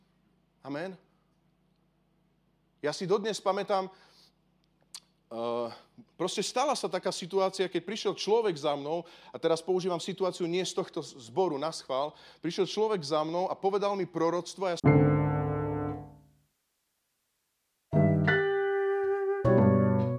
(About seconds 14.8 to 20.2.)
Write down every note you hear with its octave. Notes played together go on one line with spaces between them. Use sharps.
G#1 C#2 D3 C4 C7
G2 D#3 E5
G4 F#6 A6 B6
B2 G3 E4 C#5 D5
G2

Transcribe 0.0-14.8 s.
Amen. Ja si dodnes pamätám, Uh, proste stala sa taká situácia, keď prišiel človek za mnou, a teraz používam situáciu nie z tohto zboru na schvál, prišiel človek za mnou a povedal mi proroctvo a ja